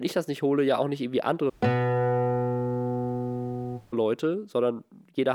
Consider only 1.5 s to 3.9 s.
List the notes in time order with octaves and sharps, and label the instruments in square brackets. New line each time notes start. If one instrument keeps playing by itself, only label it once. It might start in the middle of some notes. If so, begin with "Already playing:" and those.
[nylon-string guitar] B2 B3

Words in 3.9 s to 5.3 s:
Leute, sondern jeder